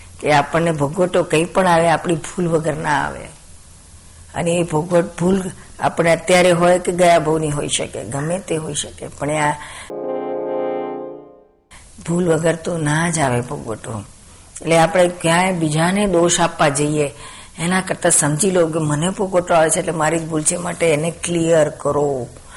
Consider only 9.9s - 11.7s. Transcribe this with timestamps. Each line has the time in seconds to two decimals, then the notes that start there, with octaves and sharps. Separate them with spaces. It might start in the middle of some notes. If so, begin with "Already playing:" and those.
Already playing: D3 F3 G#3
10.03 C4
10.45 C4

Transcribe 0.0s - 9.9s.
કે આપણને ભોગવટો કંઈ પણ આવે, આપણી ભૂલ વગર ના આવે. અને એ ભોગવટ ભૂલ આપણે અત્યારે હોય કે ગયા ભાવની હોઈ શકે, ગમે તે હોઈ શકે, પણ આ